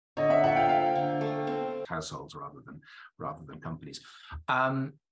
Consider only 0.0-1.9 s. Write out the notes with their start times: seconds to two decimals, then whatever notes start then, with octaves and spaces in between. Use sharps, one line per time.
0.17 D3 C#5 D#5
0.30 E5 F#5
0.44 F3 E5 F#5
0.56 F5 G5
0.69 A#3 F5 G5
0.95 D3
1.21 A3
1.47 C4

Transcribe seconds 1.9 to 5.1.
households rather than rather than companies. Um,